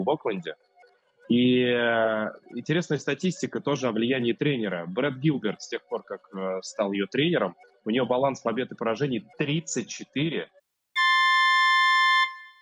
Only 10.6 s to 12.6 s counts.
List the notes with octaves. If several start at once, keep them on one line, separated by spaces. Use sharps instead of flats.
C6 A6